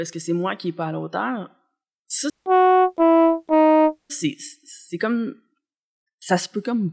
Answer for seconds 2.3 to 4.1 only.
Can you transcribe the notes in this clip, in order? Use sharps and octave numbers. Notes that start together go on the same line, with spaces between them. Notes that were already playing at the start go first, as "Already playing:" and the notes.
F#4
E4
D#4